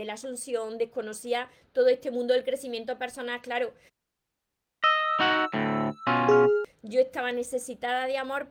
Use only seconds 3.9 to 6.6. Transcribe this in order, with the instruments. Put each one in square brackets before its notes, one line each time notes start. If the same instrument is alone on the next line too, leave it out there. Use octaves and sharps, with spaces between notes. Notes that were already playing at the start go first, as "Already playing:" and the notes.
[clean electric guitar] D#5 [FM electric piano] E6
[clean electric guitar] D#4 F#4 F#5
D2 A2
B2 C#4 F4
[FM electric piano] G#4 F6